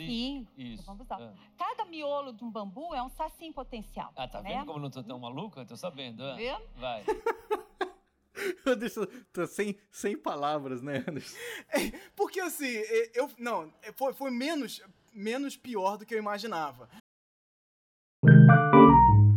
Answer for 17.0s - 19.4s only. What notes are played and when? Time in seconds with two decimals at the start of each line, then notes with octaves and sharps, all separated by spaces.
18.23 C3 D#3 G#3 G6
18.48 D3 F5 D6 F#6
18.73 D3 A#3 C#4 G4 B5 D6
18.87 B1 A#5
19.08 G#2